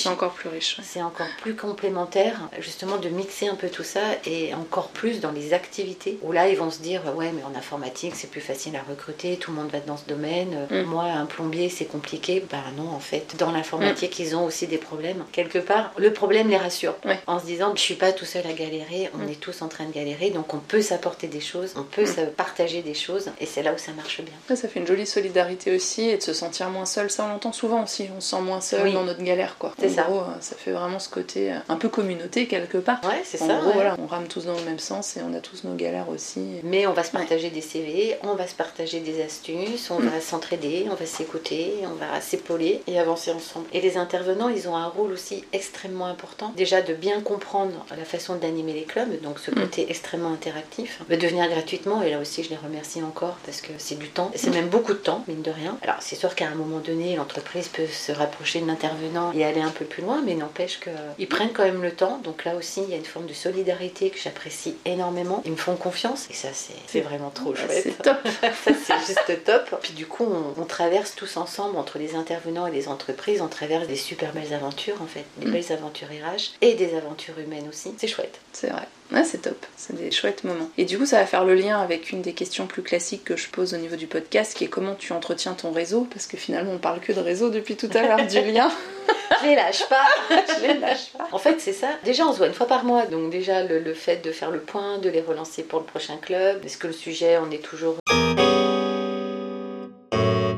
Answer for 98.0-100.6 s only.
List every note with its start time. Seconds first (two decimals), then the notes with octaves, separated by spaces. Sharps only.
98.07 E2 A#4 G#5 D6 D#6
98.37 G3 B3 C#4 G#4
100.12 F#2 A2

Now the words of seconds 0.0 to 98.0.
C'est encore plus riche. C'est encore plus complémentaire, justement, de mixer un peu tout ça et encore plus dans les activités où là ils vont se dire, ouais, mais en informatique c'est plus facile à recruter, tout le monde va dans ce domaine. Mm. Moi, un plombier, c'est compliqué. Bah non, en fait, dans l'informatique, mm. ils ont aussi des problèmes. Quelque part, le problème les rassure. En se disant, je suis pas tout seul à galérer, on mm. est tous en train de galérer, donc on peut s'apporter des choses, on peut se partager des choses, et c'est là où ça marche bien. Ça fait une jolie solidarité aussi, et de se sentir moins seul. Ça, on l'entend souvent aussi. On se sent moins seul dans notre galère, quoi. C'est ça. Euh, ça fait vraiment ce côté euh, un peu communauté quelque part. Ouais, c'est ça. Gros, voilà, on rame tous dans le même sens et on a tous nos galères aussi. Mais on va se partager des CV, on va se partager des astuces, on va s'entraider, on va s'écouter, on va s'épauler et avancer ensemble. Et les intervenants, ils ont un rôle aussi extrêmement important. Déjà de bien comprendre la façon d'animer les clubs, donc ce mm. côté extrêmement interactif, de venir gratuitement. Et là aussi, je les remercie encore parce que c'est du temps, c'est même beaucoup de temps, mine de rien. Alors c'est sûr qu'à un moment donné, l'entreprise peut se rapprocher de l'intervenant et aller un peu plus loin, mais n'empêche qu'ils prennent quand même le temps. Donc là aussi, il y a une forme de solidarité que j'apprécie énormément. Ils me font confiance et ça, c'est vraiment trop chouette. C'est top. ça, c'est juste top. Puis du coup, on, traverse tous ensemble, entre les intervenants et les entreprises, on traverse des super belles aventures en fait, des mm. belles aventures RH et des aventures humaines aussi. C'est chouette. C'est vrai. Ouais, c'est top, c'est des chouettes moments. Et du coup, ça va faire le lien avec une des questions plus classiques que je pose au niveau du podcast, qui est comment tu entretiens ton réseau, parce que finalement, on parle que de réseau depuis tout à l'heure, du lien. je les lâche pas, je les lâche pas. En fait, c'est ça. Déjà, on se voit une fois par mois, donc déjà le, fait de faire le point, de les relancer pour le prochain club, est-ce que le sujet, on est toujours